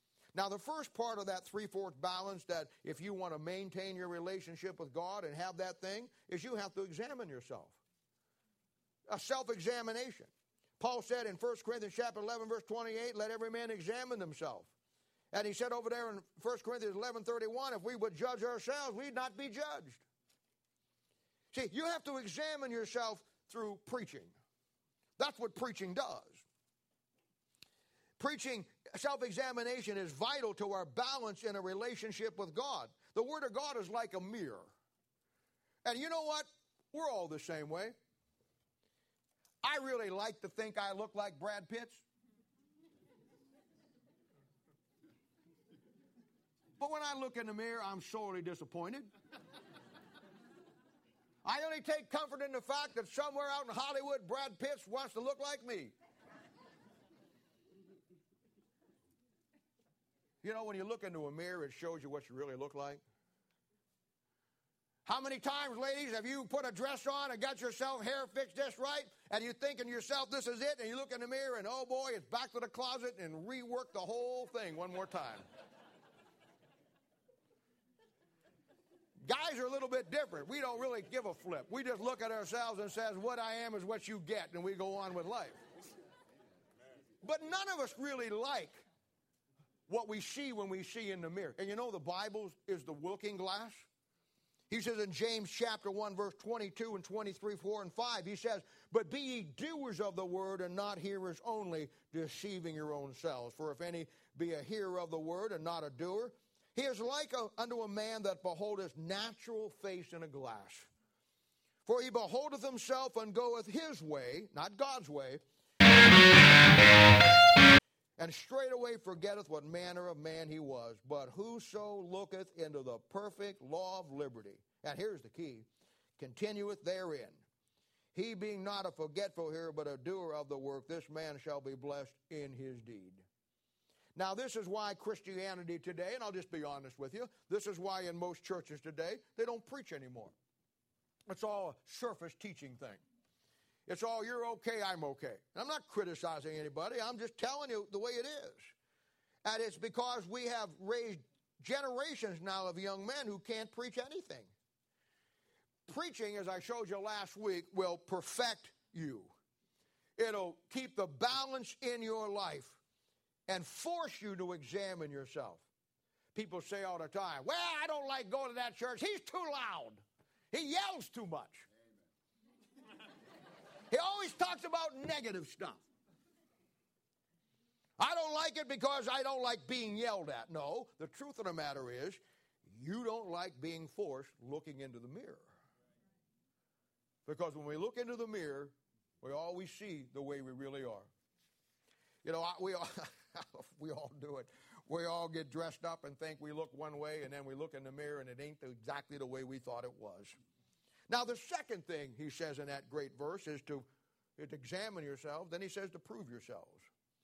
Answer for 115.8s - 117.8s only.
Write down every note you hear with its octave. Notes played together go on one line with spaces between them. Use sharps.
G2 A#3
F#3
D3 G3
G#2
F5
G3 C#4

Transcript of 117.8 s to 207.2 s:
and straightway forgetteth what manner of man he was. But whoso looketh into the perfect law of liberty, and here's the key, continueth therein. He being not a forgetful hearer, but a doer of the work, this man shall be blessed in his deed. Now, this is why Christianity today, and I'll just be honest with you, this is why in most churches today, they don't preach anymore. It's all a surface teaching thing. It's all you're okay, I'm okay. And I'm not criticizing anybody, I'm just telling you the way it is. And it's because we have raised generations now of young men who can't preach anything. Preaching, as I showed you last week, will perfect you. It'll keep the balance in your life and force you to examine yourself. People say all the time, Well, I don't like going to that church. He's too loud, he yells too much. He always talks about negative stuff. I don't like it because I don't like being yelled at. No, the truth of the matter is, you don't like being forced looking into the mirror. Because when we look into the mirror, we always see the way we really are. You know, we all, we all do it. We all get dressed up and think we look one way, and then we look in the mirror and it ain't exactly the way we thought it was. Now, the second thing he says in that great verse is to, to examine yourselves. Then he says to prove yourselves.